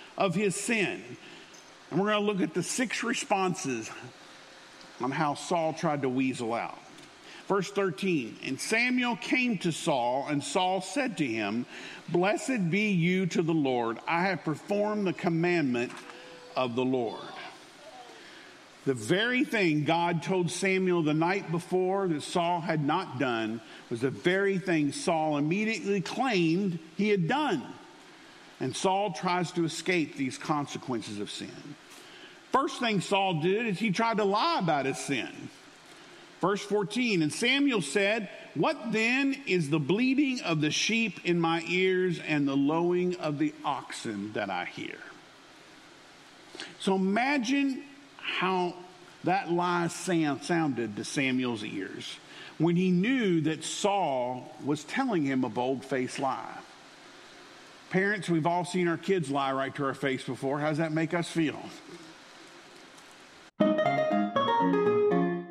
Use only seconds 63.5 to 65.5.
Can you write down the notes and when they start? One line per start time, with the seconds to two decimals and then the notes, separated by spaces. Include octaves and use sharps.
63.60 G#3 D#4 D#5
63.78 D#5
63.85 C#3 F5
63.98 D#5
64.10 G#3 D#4 F5
64.35 A#2 C#5
64.48 A#4
64.60 F3 C#4
64.73 G#4
64.86 A#2 G#4
65.11 F3 C#4 F4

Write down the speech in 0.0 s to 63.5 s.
of his sin. And we're going to look at the six responses on how Saul tried to weasel out. Verse 13, and Samuel came to Saul, and Saul said to him, Blessed be you to the Lord. I have performed the commandment of the Lord. The very thing God told Samuel the night before that Saul had not done was the very thing Saul immediately claimed he had done. And Saul tries to escape these consequences of sin. First thing Saul did is he tried to lie about his sin. Verse 14, and Samuel said, What then is the bleating of the sheep in my ears and the lowing of the oxen that I hear? So imagine how that lie sounded to Samuel's ears when he knew that Saul was telling him a bold faced lie. Parents, we've all seen our kids lie right to our face before. How does that make us feel?